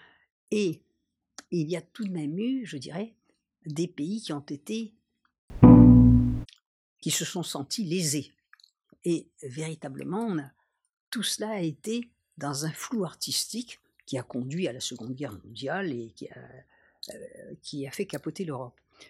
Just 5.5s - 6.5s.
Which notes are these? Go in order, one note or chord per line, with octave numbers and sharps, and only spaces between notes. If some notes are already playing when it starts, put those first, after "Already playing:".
A#1 B3 D4